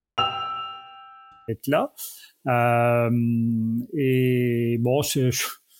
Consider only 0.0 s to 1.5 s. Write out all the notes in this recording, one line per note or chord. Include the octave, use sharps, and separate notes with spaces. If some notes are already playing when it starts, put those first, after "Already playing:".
G5 E6 F7